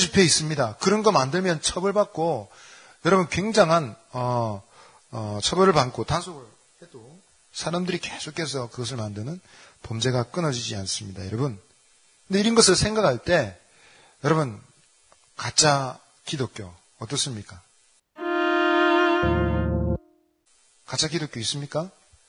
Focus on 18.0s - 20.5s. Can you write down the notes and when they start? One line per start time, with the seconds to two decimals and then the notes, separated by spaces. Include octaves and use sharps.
18.21 D#4 F4
19.23 D#2 A2 F3